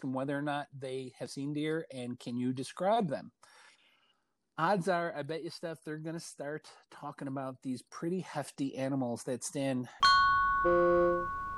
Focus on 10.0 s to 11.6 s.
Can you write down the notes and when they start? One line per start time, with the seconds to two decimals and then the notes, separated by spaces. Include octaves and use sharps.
10.03 C#6 F#6
10.65 F3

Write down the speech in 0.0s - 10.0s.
them whether or not they have seen deer and can you describe them. Odds are, I bet you, Steph, they're going to start talking about these pretty hefty animals that stand